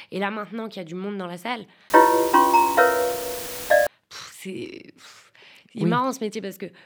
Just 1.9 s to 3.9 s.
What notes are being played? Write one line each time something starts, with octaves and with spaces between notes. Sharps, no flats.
E4 F4 G4 B4 C#5 D#5
C#4 F4 C6 C#6
A#5
A#4 B4 C#5 E5 F5
D5 D#5 F5